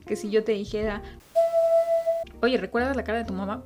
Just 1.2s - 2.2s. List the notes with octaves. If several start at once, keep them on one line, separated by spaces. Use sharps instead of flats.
E5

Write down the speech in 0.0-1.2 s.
Que si yo te dijera,